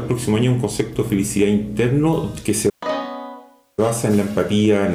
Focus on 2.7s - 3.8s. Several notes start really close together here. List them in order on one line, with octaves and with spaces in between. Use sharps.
B3 D#5 C#4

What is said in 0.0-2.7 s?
próximos años un concepto de felicidad interno que se